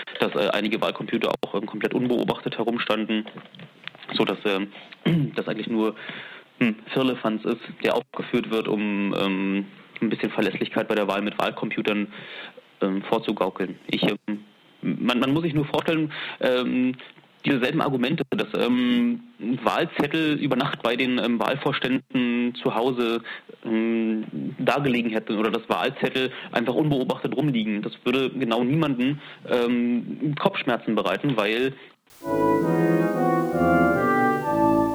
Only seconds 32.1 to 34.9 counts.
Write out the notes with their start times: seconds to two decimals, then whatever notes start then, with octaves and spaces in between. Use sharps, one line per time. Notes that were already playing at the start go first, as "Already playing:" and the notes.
32.23 G#1 D3 C#4 E4 B4
32.60 E3 F3 G#3 B3 C#4 D#4
33.13 E3 B3 C4 F4 F#4
33.52 E2 F3 G#3 C4 D5 F5
33.93 B2 D3 G4
34.44 A1 E4 D5 A5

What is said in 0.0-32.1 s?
dass äh, einige Wahlcomputer auch ähm, komplett unbeobachtet herumstanden, so dass das eigentlich nur hm, Firlefanz ist, der aufgeführt wird, um ähm, ein bisschen Verlässlichkeit bei der Wahl mit Wahlcomputern ähm, vorzugaukeln. Ich, ähm, man, man, muss sich nur vorstellen, ähm, diese selben Argumente, dass ähm, Wahlzettel über Nacht bei den ähm, Wahlvorständen zu Hause ähm, dargelegen hätten oder dass Wahlzettel einfach unbeobachtet rumliegen. Das würde genau niemanden ähm, Kopfschmerzen bereiten, weil